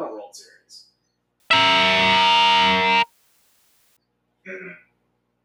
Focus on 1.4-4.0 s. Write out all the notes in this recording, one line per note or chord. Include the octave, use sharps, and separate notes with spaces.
A#4 E5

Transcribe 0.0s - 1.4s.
World Series.